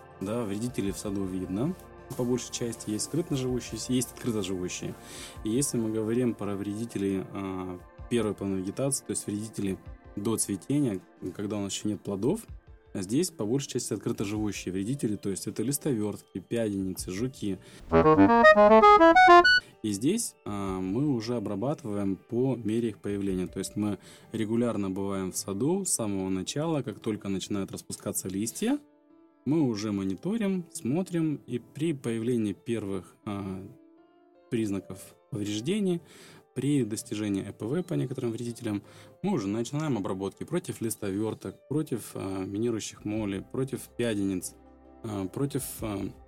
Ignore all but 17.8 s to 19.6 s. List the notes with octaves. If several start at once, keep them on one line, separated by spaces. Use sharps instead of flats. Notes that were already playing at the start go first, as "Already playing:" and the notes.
E2
D#3
G2
A#3
D#5
G#3
A3
G#4
E4
F#5
F4
F#6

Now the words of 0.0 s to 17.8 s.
Да, вредители в саду видно, по большей части есть скрытно живущие, есть открыто живущие. И если мы говорим про вредителей э, первой полной вегетации, то есть вредители до цветения, когда у нас еще нет плодов, а здесь по большей части открыто живущие вредители, то есть это листовертки, пяденицы, жуки.